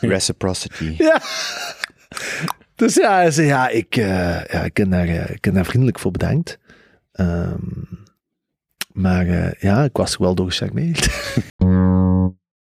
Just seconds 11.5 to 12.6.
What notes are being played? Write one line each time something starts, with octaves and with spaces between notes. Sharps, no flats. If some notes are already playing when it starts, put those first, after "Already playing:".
F#2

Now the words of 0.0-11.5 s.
Reciprocity. Ja. Dus ja, hij zei, ja, ik, eh, ja, ik, ben daar, ik ben daar vriendelijk voor bedankt. Ehm, maar eh, ja, ik was er wel door gecharmeerd.